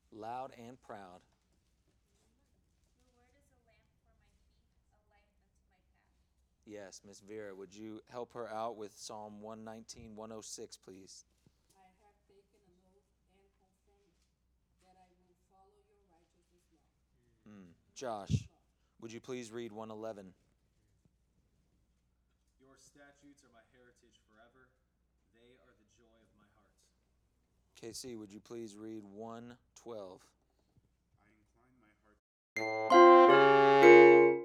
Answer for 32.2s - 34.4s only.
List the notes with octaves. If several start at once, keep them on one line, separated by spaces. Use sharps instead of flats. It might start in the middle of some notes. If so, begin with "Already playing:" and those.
A2 C7
C4 F4 F5 C6
C#3 G4 C#5 F6
F4 A#4 C#7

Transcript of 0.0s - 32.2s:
a light unto my path. Yes, Miss Vera, would you help her out with Psalm 119, 106, please? I have taken an oath and confirmed that I will follow your righteousness law. Hmm. Josh, would you please read 111? Your statutes are my heritage forever. They are the joy of my heart. KC, would you please read 112? I incline my heart